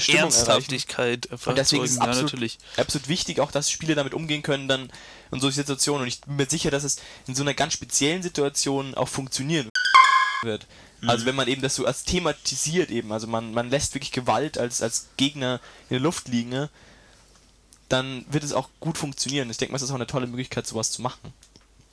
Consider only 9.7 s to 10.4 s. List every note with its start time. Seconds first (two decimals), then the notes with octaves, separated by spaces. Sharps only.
9.75 F#6
9.85 G6
9.94 C6
10.04 G#6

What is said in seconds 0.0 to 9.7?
Stimmung erreichen. Ernsthaftigkeit Und deswegen ist es erzeugen. ja, absolut, absolut wichtig, auch dass Spieler damit umgehen können dann in solchen Situationen. Und ich bin mir sicher, dass es in so einer ganz speziellen Situation auch funktionieren